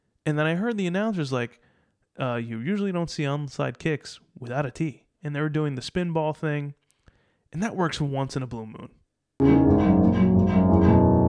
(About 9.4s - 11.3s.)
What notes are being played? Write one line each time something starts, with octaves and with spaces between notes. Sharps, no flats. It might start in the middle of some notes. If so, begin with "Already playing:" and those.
Already playing: E2 C#3
D#3
G#1
F#2
A#2
F#3
G#1
F#2
E2
B2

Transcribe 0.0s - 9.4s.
And then I heard the announcers like, uh, you usually don't see onside kicks without a T. And they were doing the spin ball thing, and that works once in a blue moon.